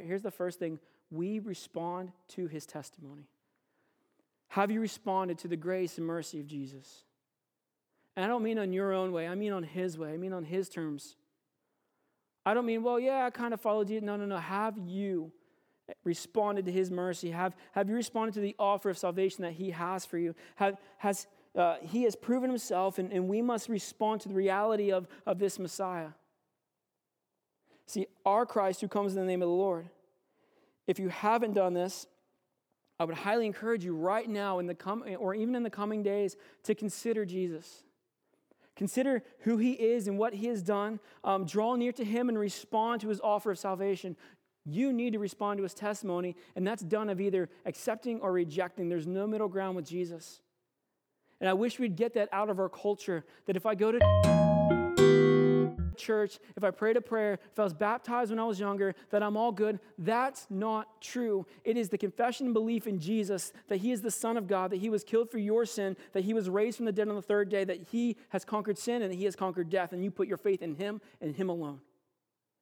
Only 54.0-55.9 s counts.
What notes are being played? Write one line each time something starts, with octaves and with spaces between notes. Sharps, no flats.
F#2 D#5 C6
F2 E3 F3 G#3 A#3 C4 G#5
F4
D#3 A3 B3 G4 C#6
D#2 F3